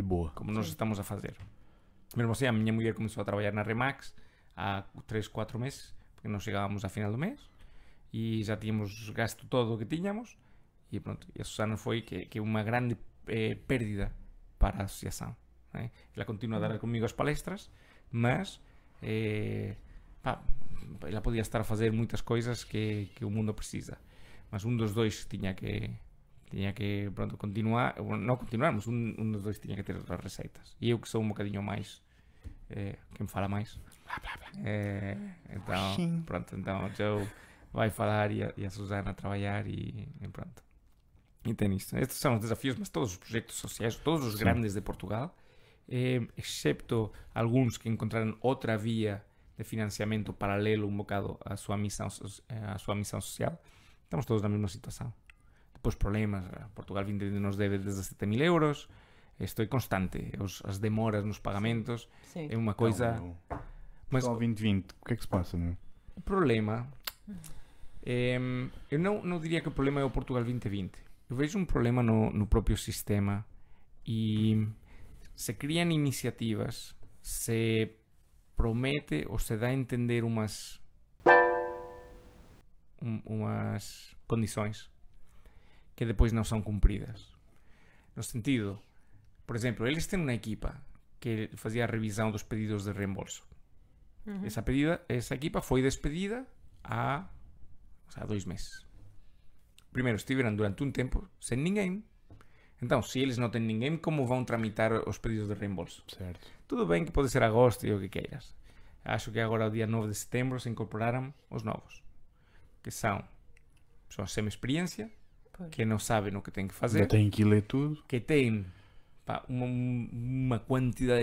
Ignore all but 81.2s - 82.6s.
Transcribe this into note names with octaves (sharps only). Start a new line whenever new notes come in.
F4 B4 D5 G5 A5